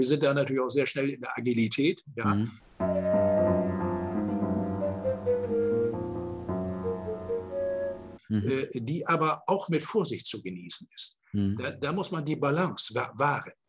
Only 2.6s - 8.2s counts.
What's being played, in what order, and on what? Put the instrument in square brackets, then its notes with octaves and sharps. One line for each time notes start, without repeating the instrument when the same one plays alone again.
[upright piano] F#2 [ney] E5
[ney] D#5
D5
D#5
[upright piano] G2
F2
F#2
F2
G#2
G2
F#2
G2
[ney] D5
C5
B4
B4
[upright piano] G#2 [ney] A#4
[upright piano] A#2
F2
F2
F#2
[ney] A#4
A4
A#4
C#5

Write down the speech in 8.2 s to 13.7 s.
äh, die aber auch mit Vorsicht zu genießen ist. Mhm. Da, da, muss man die Balance wahren.